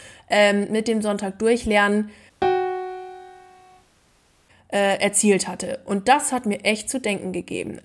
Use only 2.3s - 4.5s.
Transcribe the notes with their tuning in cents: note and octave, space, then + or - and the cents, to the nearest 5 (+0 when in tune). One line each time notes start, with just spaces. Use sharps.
F#4 +0 G5 +0